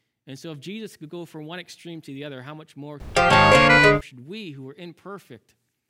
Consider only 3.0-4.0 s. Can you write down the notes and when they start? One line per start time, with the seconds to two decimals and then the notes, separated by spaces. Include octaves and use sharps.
3.17 F3 G4 C5
3.30 G#2 D#3 F3 G4 C#5 A5
3.52 D3 A#3 C#4 D4 C5
3.69 B4
3.83 G#3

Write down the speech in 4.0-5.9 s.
should we, who are imperfect,